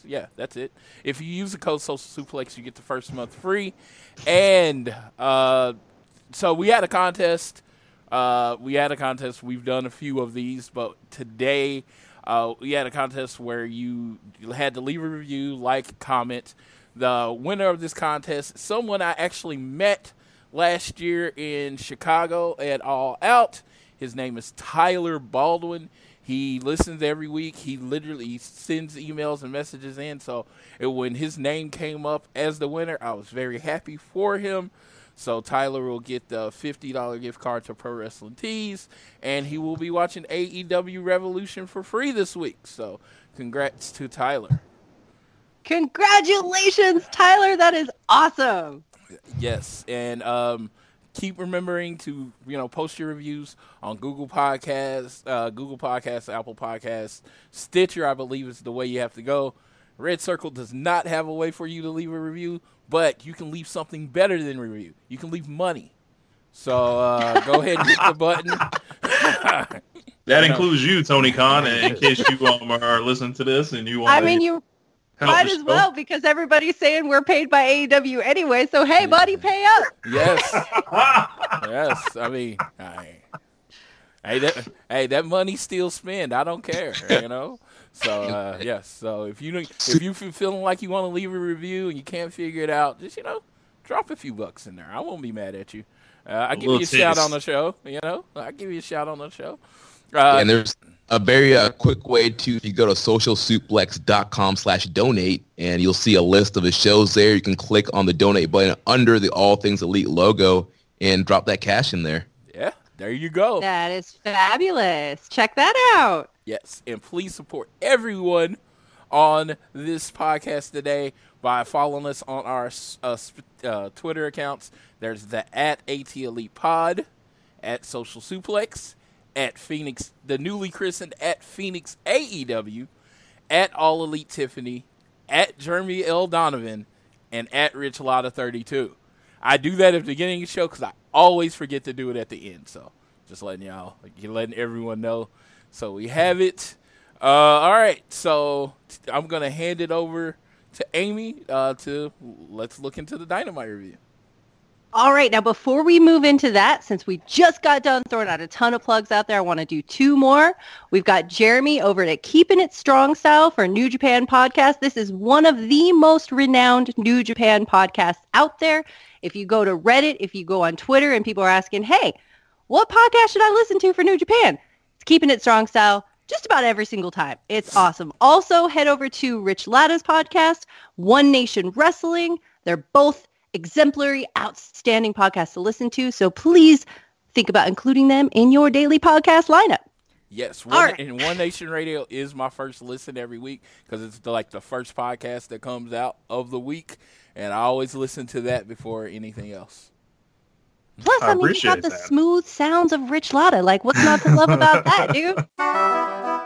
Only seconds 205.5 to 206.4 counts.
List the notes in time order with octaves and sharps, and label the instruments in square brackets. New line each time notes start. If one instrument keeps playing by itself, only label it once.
[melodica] D4 F#4 F#5
G3 E5
B3 E4
G3
B3 E4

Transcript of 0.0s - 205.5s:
Yeah, that's it. If you use the code Social Suplex, you get the first month free. And uh, so we had a contest. Uh, we had a contest. We've done a few of these, but today uh, we had a contest where you had to leave a review, like, comment. The winner of this contest, someone I actually met last year in Chicago at All Out. His name is Tyler Baldwin. He listens every week. He literally sends emails and messages in. So when his name came up as the winner, I was very happy for him. So Tyler will get the fifty dollar gift card to Pro Wrestling Tees, and he will be watching AEW Revolution for free this week. So congrats to Tyler. Congratulations, Tyler. That is awesome. Yes, and um, keep remembering to you know post your reviews on Google Podcasts, uh, Google Podcasts, Apple Podcasts, Stitcher. I believe is the way you have to go. Red Circle does not have a way for you to leave a review, but you can leave something better than review. You can leave money. So uh, go ahead and hit the button. That includes you, Tony Khan. And in case you um, are listening to this and you want, I mean, you might as well because everybody's saying we're paid by AEW anyway. So hey, buddy, pay up. yes, yes. I mean, I, hey, that hey, that money still spent. I don't care. You know. So uh, yes, so if you if you feeling like you want to leave a review and you can't figure it out, just you know, drop a few bucks in there. I won't be mad at you. Uh, I give you a taste. shout on the show. You know, I give you a shout on the show. Uh, and there's a very uh, quick way to you go to socialsuplex.com slash donate and you'll see a list of the shows there. You can click on the donate button under the All Things Elite logo and drop that cash in there. Yeah, there you go. That is fabulous. Check that out. Yes, and please support everyone on this podcast today by following us on our uh, uh, Twitter accounts. There's the at AT Elite Pod, at Social Suplex, at Phoenix, the newly christened at Phoenix AEW, at All Elite Tiffany, at Jeremy L. Donovan, and at Rich Latta 32. I do that at the beginning of the show because I always forget to do it at the end. So just letting y'all, letting everyone know. So we have it. Uh, all right. So I'm going to hand it over to Amy uh, to let's look into the Dynamite review. All right, now before we move into that, since we just got done throwing out a ton of plugs out there, I want to do two more. We've got Jeremy over at Keeping It Strong Style for New Japan Podcast. This is one of the most renowned New Japan podcasts out there. If you go to Reddit, if you go on Twitter, and people are asking, hey, what podcast should I listen to for New Japan? It's Keeping It Strong Style just about every single time. It's awesome. Also, head over to Rich Latta's podcast, One Nation Wrestling. They're both exemplary, outstanding podcasts to listen to. So please think about including them in your daily podcast lineup. Yes, one, right. and One Nation Radio is my first listen every week because it's the, like the first podcast that comes out of the week, and I always listen to that before anything else. Plus, I, I mean, you got the that. smooth sounds of Rich Latta. Like, what's not to love about that, dude?